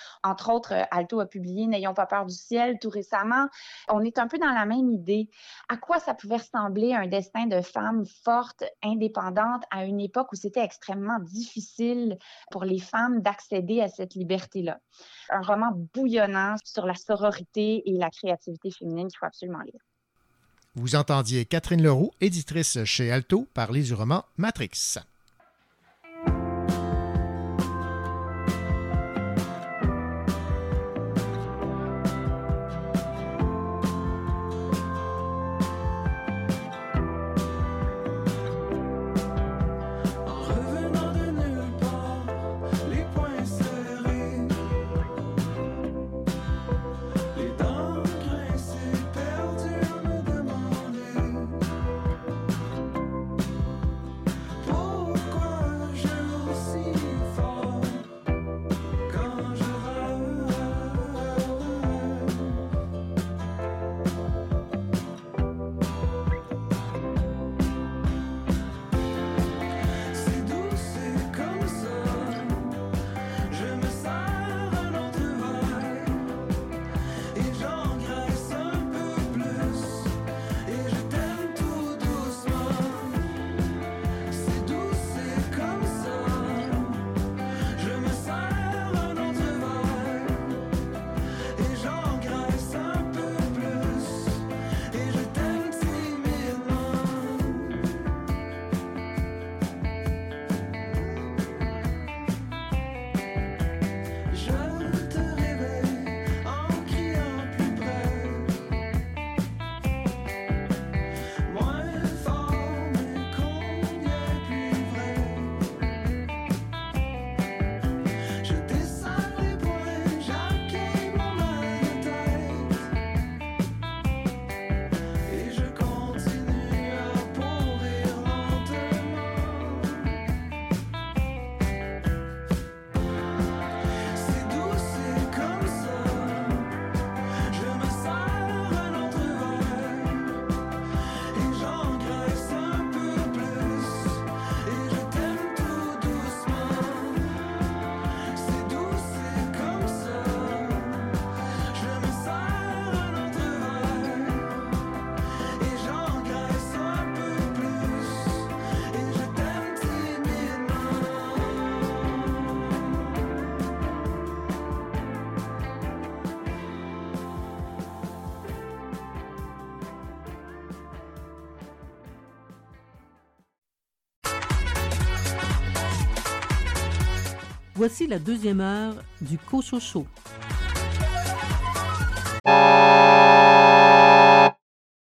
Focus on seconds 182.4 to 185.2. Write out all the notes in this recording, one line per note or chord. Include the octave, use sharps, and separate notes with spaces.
C#3 G3 G#5 A5